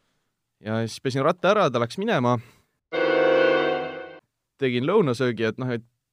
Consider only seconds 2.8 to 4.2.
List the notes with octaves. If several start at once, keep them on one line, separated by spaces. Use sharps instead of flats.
F2 D#3 E3 F#4 C5 F#5